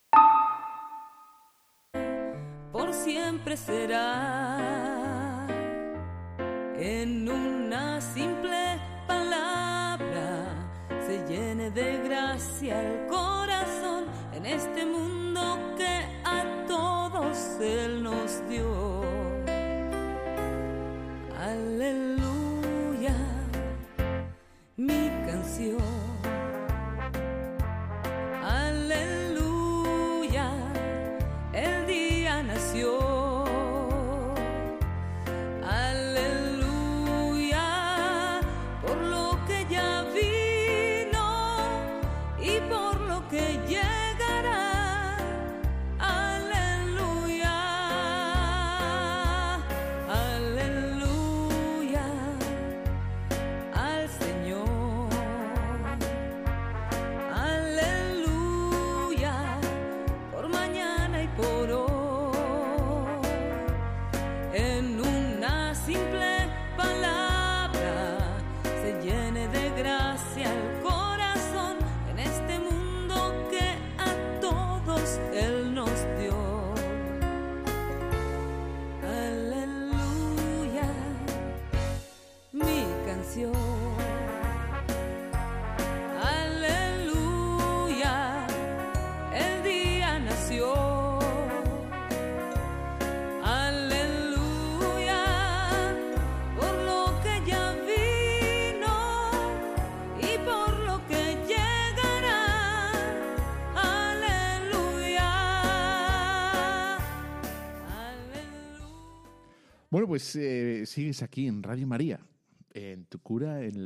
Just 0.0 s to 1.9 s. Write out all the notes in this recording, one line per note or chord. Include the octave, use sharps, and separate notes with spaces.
A5 D#6